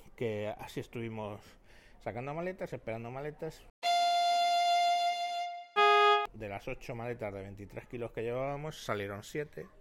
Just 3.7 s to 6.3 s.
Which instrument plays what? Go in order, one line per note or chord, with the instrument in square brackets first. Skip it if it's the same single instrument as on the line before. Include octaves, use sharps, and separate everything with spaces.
[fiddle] F5
[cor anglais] G#4 [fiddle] F5